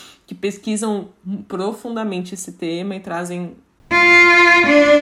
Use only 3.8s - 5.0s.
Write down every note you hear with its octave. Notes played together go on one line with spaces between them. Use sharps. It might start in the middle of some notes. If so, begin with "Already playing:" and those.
F4
D4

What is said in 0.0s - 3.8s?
que pesquisam profundamente esse tema e trazem